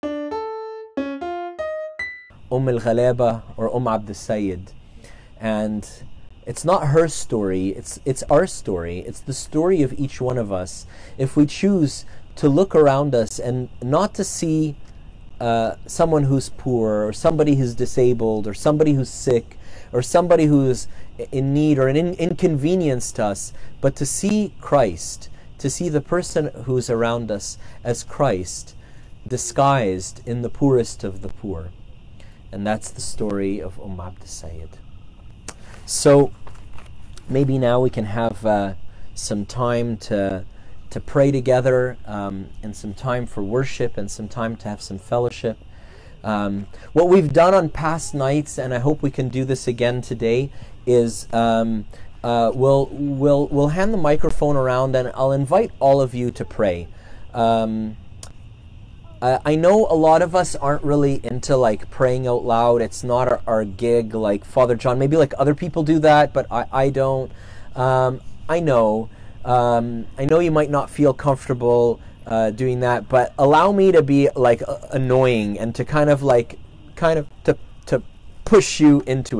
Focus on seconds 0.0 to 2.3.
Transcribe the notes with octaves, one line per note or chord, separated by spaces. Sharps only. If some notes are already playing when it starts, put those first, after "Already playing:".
D4
A4
C#4
F4
D#5
B6